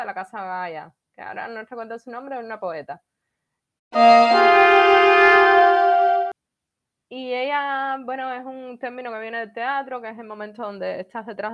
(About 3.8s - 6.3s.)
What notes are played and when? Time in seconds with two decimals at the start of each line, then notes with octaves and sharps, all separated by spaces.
3.95 A#3 D#5 F5
4.34 F4 G4 G#4
5.53 F5